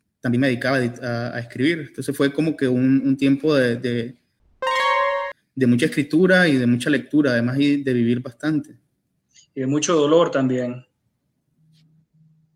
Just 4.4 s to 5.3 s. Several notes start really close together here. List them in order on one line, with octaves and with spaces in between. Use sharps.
C5 A#5 C#6 C6 C#5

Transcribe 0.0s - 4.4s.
también me dedicaba a, a, escribir. Entonces fue como que un, un tiempo de, de